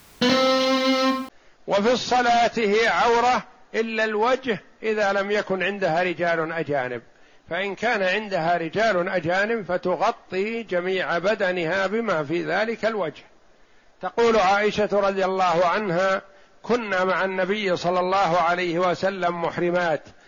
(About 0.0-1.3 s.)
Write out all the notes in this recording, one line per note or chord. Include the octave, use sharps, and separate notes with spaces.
B3
C4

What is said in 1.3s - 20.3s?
وفي الصلاة هي عورة إلا الوجه إذا لم يكن عندها رجال أجانب. فإن كان عندها رجال أجانب فتغطي جميع بدنها بما في ذلك الوجه. تقول عائشة رضي الله عنها كنا مع النبي صلى الله عليه وسلم محرمات